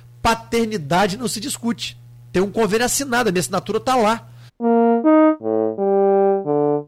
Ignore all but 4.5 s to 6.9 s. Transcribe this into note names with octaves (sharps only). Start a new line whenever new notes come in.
A#3
D#4
A2
G3
D3